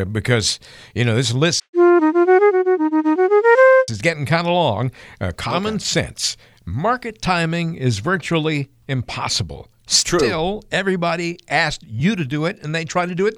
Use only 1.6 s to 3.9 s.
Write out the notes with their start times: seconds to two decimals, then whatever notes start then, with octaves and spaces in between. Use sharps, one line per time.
1.75 F4
2.00 D#4
2.13 F4
2.26 F#4
2.40 G#4
2.52 F#4
2.65 F#4
2.78 D#4
2.91 D#4
3.04 D#4
3.17 F#4
3.29 G#4
3.43 A#4
3.56 C5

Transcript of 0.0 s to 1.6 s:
because you know this list